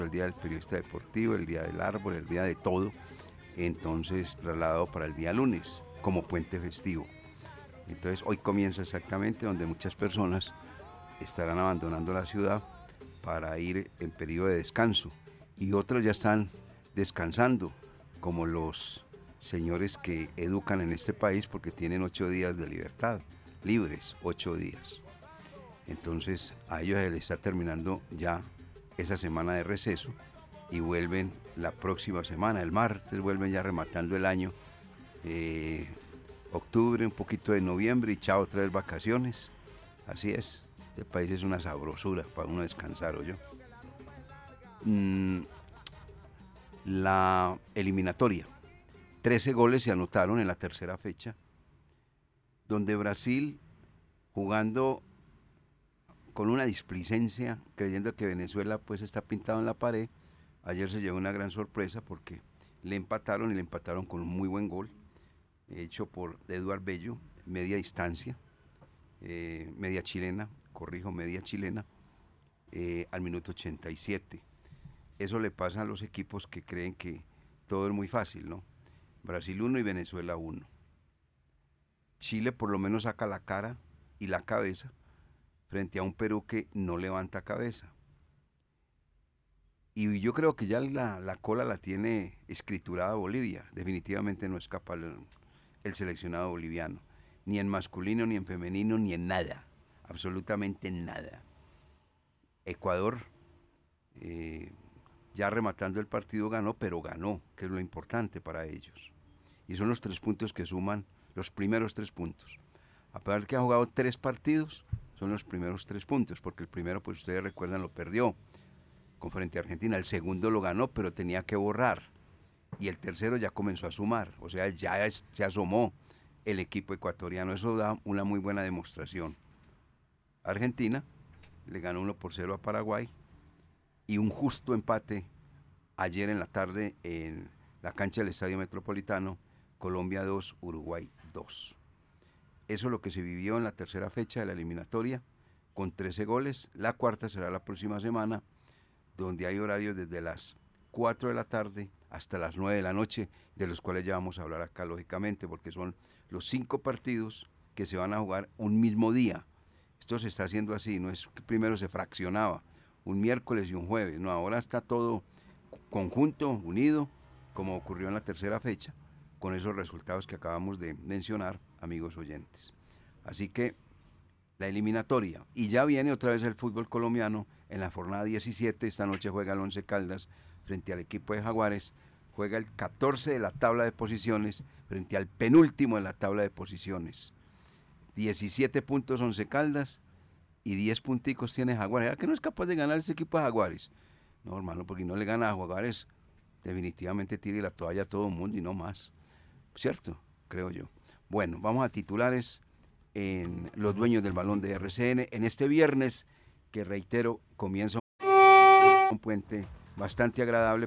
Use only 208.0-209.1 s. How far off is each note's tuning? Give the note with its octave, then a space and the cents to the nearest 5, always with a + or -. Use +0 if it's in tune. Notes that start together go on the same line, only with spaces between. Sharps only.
G4 -30